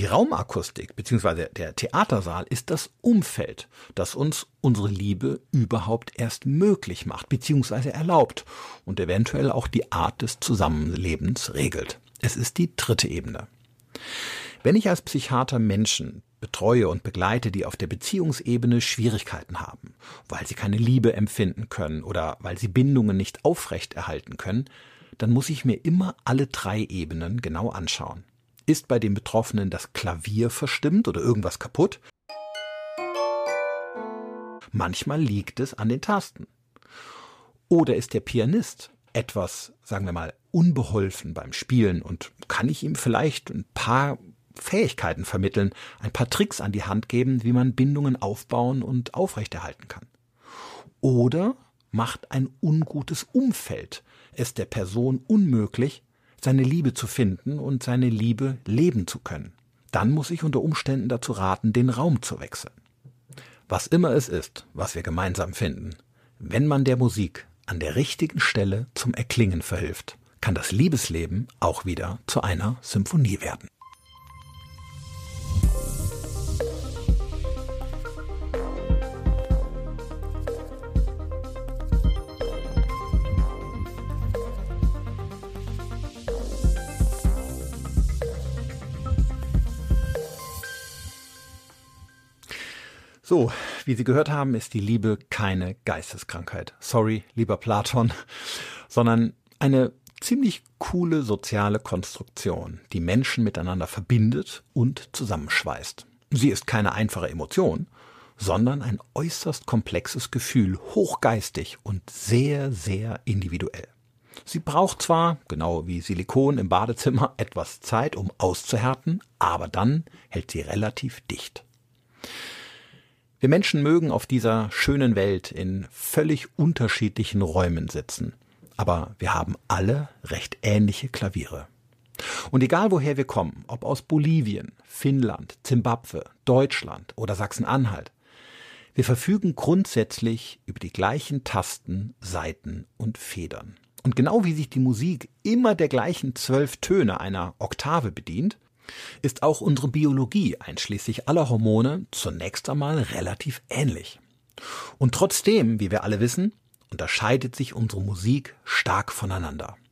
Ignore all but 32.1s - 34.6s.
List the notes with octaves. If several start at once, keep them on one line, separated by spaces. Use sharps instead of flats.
D#5 G#5
F#6 C7 F#7
F4 F#5 D#7
A#4 D5 A5 C#6
B4 G5 B6 D7
A3 B3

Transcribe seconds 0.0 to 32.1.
die Raumakustik bzw. der Theatersaal ist das Umfeld, das uns unsere Liebe überhaupt erst möglich macht bzw. erlaubt und eventuell auch die Art des Zusammenlebens regelt. Es ist die dritte Ebene. Wenn ich als Psychiater Menschen betreue und begleite, die auf der Beziehungsebene Schwierigkeiten haben, weil sie keine Liebe empfinden können oder weil sie Bindungen nicht aufrechterhalten können, dann muss ich mir immer alle drei Ebenen genau anschauen. Ist bei den Betroffenen das Klavier verstimmt oder irgendwas kaputt?